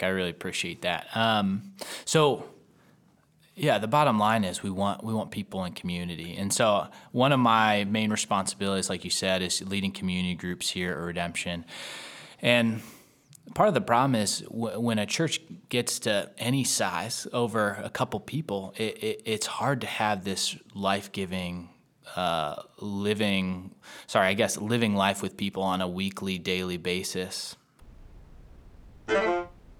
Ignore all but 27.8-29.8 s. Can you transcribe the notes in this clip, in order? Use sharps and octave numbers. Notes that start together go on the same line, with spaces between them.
A2
G3
A3
F3